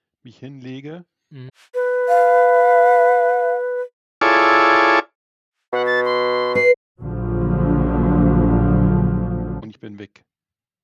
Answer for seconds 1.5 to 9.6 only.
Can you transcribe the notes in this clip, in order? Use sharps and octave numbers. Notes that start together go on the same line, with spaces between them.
B4
F5
E4 F4 G#4 A4 C#5 D5
B2 F#5
A6
C6
B4 C7
A#1 D3 F3 F#3